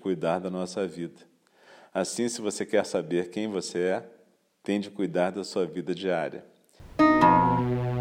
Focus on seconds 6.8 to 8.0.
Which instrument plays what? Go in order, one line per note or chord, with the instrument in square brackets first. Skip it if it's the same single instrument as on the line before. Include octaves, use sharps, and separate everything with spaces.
[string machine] B2 [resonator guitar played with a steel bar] D#4
[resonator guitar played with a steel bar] F2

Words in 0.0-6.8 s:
cuidar da nossa vida. Assim, se você quer saber quem você é, tem de cuidar da sua vida diária.